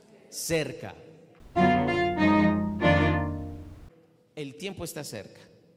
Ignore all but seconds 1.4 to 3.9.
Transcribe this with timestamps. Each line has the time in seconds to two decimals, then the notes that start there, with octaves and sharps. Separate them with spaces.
1.56 F#2 D3 F#3 B3 F4 F5
1.87 F4 F5
2.18 F#2 F3 G#3 D#4 D#5
2.82 F2 D#3 A#3 D4 F4 D5